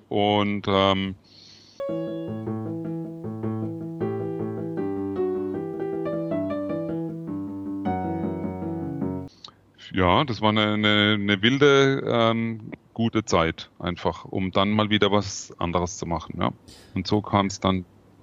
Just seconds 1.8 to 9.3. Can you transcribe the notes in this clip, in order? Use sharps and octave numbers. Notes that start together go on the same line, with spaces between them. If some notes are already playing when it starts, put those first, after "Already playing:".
Already playing: C#5
E3
E3
A2
A2
E3
E3
E3
A2
A2
E3
E3
A2 G4
E3
A2
E3
G2 G4
G2
G2 F#4
G2
E3 G4
E3
G4
E3
D5
E3
G2 E5
G2 D5
E3 D5
E3
E3
G2
G2
G2
F#2 F#5
E3
F#2
F#2
E3
C#3
F#2